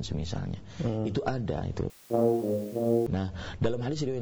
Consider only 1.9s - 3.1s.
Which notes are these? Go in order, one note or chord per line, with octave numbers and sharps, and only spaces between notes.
A#2
G#2
A#2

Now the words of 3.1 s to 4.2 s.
Nah, dalam hadis riwayat